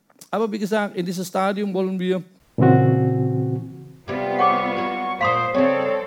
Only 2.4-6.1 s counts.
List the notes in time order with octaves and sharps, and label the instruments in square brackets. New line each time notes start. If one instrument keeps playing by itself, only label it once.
[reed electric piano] A#2 C#3 E3 C4 F#4
[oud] C3 G3 [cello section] B3 F4
[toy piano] G#4 C#5 F#5 [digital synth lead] C#6
[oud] F#3 F#4
[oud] A#2 A#3 [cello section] C5 [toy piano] F5 C6 D#6
[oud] C#3 G3 [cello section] C4 A4 [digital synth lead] C#5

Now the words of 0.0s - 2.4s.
Aber wie gesagt, in diesem Stadium wollen wir